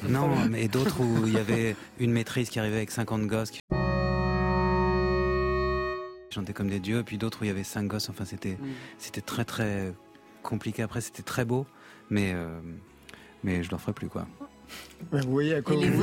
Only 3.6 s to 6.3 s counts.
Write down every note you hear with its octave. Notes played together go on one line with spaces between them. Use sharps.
C2 E3 F#3 F#4 D#5